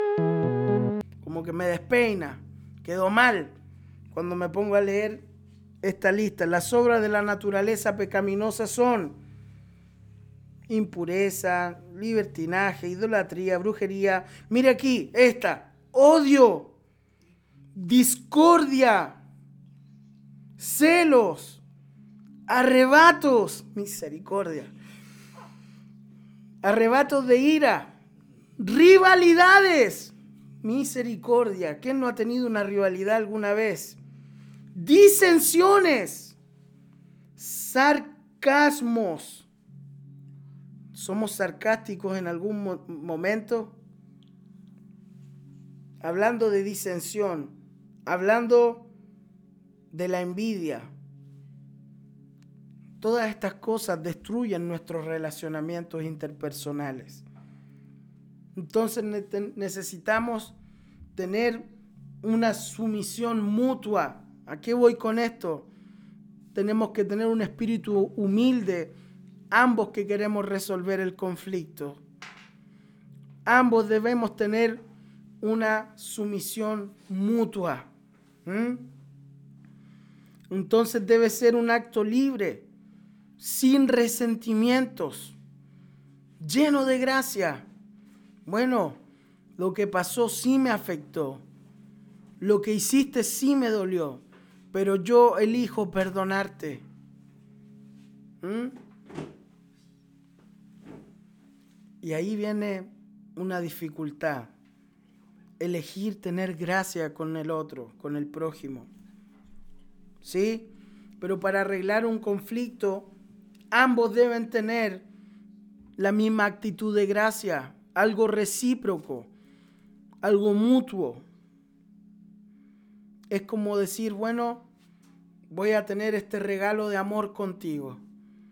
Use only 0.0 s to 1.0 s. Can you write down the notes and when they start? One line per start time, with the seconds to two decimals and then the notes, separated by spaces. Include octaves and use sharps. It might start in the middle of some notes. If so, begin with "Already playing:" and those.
Already playing: G#4
0.18 E3
0.43 B2
0.68 G#3